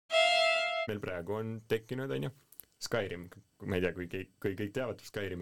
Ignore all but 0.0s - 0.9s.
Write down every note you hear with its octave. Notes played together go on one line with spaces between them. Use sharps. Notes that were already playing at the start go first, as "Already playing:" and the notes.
E5 F5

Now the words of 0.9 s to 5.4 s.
meil praegu on tekkinud, on ju, Skyrim, ma ei tea, kui kõik, kui kõik teavad, Skyrim